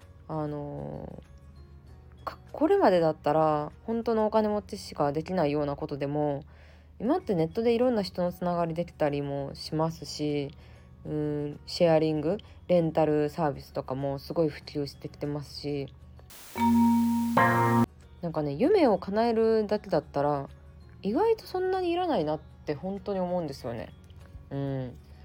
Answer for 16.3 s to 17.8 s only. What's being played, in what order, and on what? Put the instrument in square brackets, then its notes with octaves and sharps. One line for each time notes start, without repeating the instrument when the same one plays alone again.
[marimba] F#2 A#3 A#5
[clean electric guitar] A#2 A#3 C4 [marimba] A#5 C6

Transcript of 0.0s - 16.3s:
あのーこれまでだったら本当のお金持ちしかできないようなことでも今ってネットでいろんな人のつながりできたりもしますしうんシェアリングレンタルサービスとかもすごい普及してきてますし